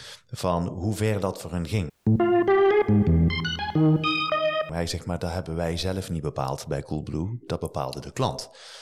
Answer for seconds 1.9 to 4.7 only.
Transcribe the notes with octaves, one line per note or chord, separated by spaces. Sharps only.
A2
F4
G4
G#4
G#2
E2
C6
F#6
G#5
D#3
D#6
D#5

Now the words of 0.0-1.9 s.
van hoe ver dat voor hen ging.